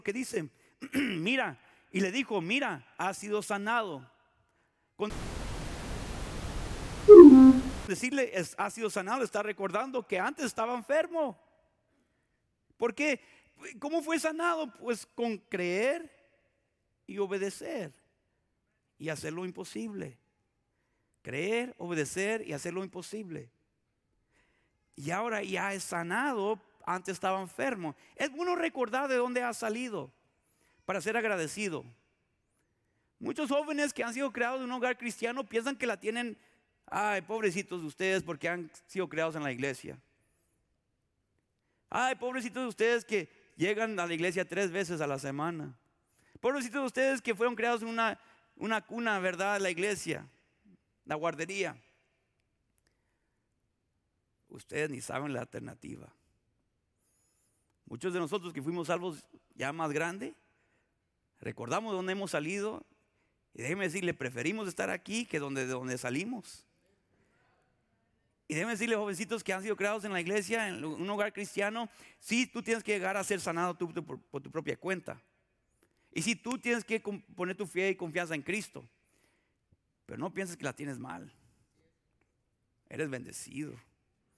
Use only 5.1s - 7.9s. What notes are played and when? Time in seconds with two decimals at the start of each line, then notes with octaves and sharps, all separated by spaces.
7.08 G#4
7.15 F4
7.23 D4
7.30 C4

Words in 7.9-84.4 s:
decirle, ha sido sanado, está recordando que antes estaba enfermo. ¿Por qué? ¿Cómo fue sanado? Pues con creer y obedecer y hacer lo imposible. Creer, obedecer y hacer lo imposible. Y ahora ya es sanado, antes estaba enfermo. Es bueno recordar de dónde ha salido para ser agradecido. Muchos jóvenes que han sido creados en un hogar cristiano piensan que la tienen Ay, pobrecitos de ustedes porque han sido creados en la iglesia. Ay, pobrecitos de ustedes que llegan a la iglesia tres veces a la semana. Pobrecitos de ustedes que fueron creados en una, una cuna, ¿verdad? La iglesia, la guardería. Ustedes ni saben la alternativa. Muchos de nosotros que fuimos salvos ya más grande, recordamos dónde hemos salido y déjeme decirle, preferimos estar aquí que donde, de donde salimos. Y déjeme decirle, jovencitos que han sido creados en la iglesia, en un hogar cristiano, sí, tú tienes que llegar a ser sanado tú, por, tu propia cuenta. Y sí, tú tienes que poner tu fe y confianza en Cristo. Pero no pienses que la tienes mal. Eres bendecido.